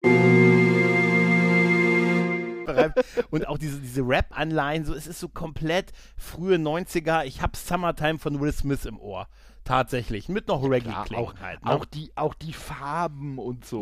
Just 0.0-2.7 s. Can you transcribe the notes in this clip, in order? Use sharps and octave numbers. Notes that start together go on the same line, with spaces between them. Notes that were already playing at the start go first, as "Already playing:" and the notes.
B2 F3 A#3 F4 C7